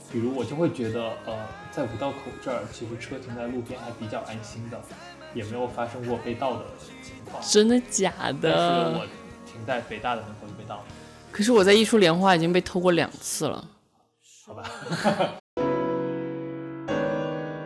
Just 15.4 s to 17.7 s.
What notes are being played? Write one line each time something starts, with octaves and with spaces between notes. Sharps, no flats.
C#3 F#3 B3 E4 B4
D#3 G#3 B3 D4 C#5